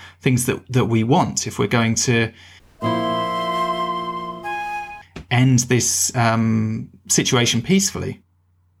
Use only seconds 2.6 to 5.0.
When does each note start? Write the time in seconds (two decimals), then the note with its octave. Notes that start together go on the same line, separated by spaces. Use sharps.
2.82 A#2 F3 E4 E5 C6
4.44 G#5